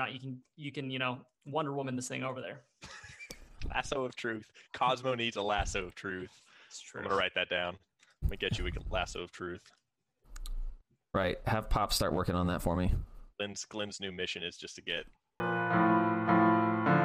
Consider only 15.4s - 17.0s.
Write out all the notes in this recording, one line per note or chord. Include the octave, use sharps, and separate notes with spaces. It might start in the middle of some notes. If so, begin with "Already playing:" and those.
Already playing: A#2 F3 B4
A2 F3
A2 F3
D3 F3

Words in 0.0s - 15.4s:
not you can you can you know Wonder Woman this thing over there. Lasso of truth. Cosmo needs a lasso of truth. It's true. I'm gonna write that down. Let me get you a lasso of truth. Right. Have Pop start working on that for me. Glenn's Glenn's new mission is just to get